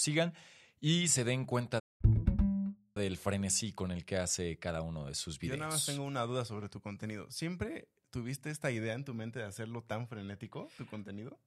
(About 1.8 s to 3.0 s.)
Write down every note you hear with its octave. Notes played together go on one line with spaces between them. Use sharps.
A2
E3
F#3
G3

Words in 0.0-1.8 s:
sigan y se den cuenta